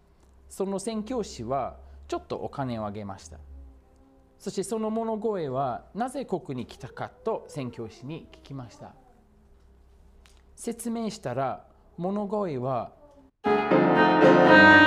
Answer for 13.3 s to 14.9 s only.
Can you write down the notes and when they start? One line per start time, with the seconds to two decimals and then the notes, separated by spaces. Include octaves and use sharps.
13.45 D2 G#4
13.71 D3 F3 C4 D#4
13.96 D2 D#4
14.21 D3 F3 C4 D#4
14.46 G2 D#4
14.71 D4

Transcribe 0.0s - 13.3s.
その宣教師はちょっとお金をあげました。そしてその物乞いはなぜここに来たかと宣教師に聞きました。説明したら物乞いは